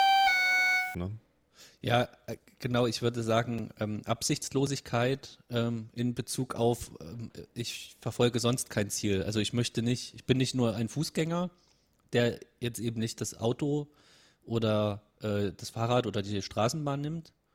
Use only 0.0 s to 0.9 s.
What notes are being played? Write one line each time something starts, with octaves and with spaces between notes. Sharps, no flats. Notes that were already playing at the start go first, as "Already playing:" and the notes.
Already playing: G5
F#5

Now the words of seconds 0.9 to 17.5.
Ne? Ja, äh, genau, ich würde sagen, ähm, Absichtslosigkeit ähm, in Bezug auf, ähm, ich verfolge sonst kein Ziel. Also ich möchte nicht, ich bin nicht nur ein Fußgänger, der jetzt eben nicht das Auto oder äh, das Fahrrad oder die Straßenbahn nimmt,